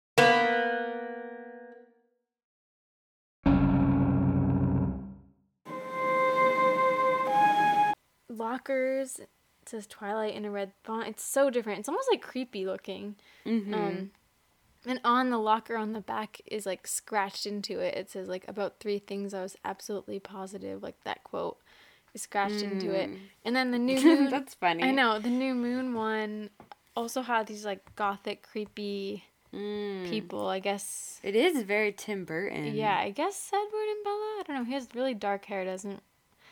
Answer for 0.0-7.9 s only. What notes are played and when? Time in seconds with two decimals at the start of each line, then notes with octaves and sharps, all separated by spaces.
0.18 A#3 B3
3.46 F#1 C2 C#4
5.71 C5
7.30 G#5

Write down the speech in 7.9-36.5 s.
lockers. It says Twilight in a red font. It's so different. It's almost like creepy looking. Mhm. Um, and on the locker on the back is like scratched into it. It says like about three things I was absolutely positive. Like that quote is scratched into it. And then the new moon. that's funny I know the new moon one also had these like gothic, creepy Mm. people. I guess it is very tim burton yeah, I guess Edward and Bella. I don't know. He has really dark hair. Doesn't